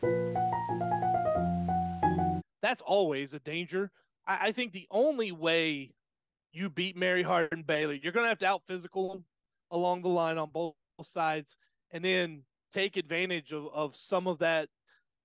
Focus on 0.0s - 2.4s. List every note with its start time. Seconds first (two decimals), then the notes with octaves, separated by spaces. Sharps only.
0.02 A#2 F3 B4
0.35 F#5
0.52 A#5
0.69 A#2 F3 G#5
0.81 F5
0.91 G#5
1.02 F#5
1.14 F5
1.25 D#5
1.35 F2 F3 F5
1.68 F#5
2.02 F2 D#3 F#3 G#5
2.18 F#5